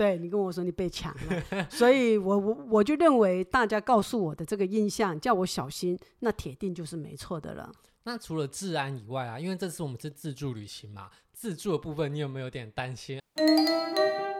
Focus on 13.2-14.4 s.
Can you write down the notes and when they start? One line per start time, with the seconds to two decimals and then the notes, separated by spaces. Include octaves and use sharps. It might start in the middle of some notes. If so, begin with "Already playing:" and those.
13.38 D#4 D#5
13.48 E5
13.58 G5
13.67 E4 E5
13.96 G4 D#5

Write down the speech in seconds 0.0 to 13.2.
对，你跟我说你被抢了， 所以我我我就认为大家告诉我的这个印象叫我小心，那铁定就是没错的了。那除了治安以外啊，因为这次我们是自助旅行嘛，自助的部分你有没有点担心？